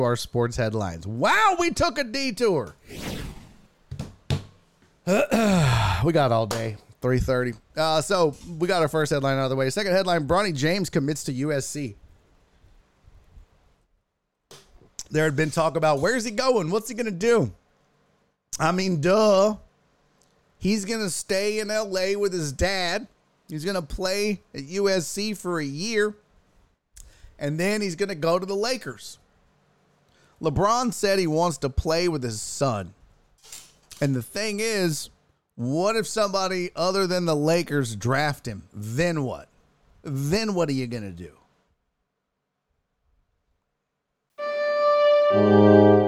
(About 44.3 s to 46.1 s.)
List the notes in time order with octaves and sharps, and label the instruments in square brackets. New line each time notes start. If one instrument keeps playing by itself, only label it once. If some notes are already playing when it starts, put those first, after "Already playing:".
[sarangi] D5
[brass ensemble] G#2 [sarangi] G4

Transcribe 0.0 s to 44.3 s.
our sports headlines. Wow, we took a detour. we got all day. 3.30. Uh, so we got our first headline out of the way. Second headline, Bronny James commits to USC. There had been talk about where's he going? What's he going to do? I mean, duh. He's going to stay in LA with his dad. He's going to play at USC for a year. And then he's going to go to the Lakers. LeBron said he wants to play with his son. And the thing is, what if somebody other than the Lakers draft him? Then what? Then what are you going to do?